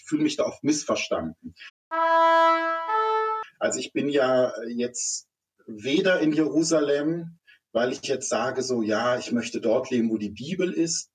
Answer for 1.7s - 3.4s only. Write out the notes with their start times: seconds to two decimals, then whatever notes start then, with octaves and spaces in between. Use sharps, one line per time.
1.93 E4
2.88 A4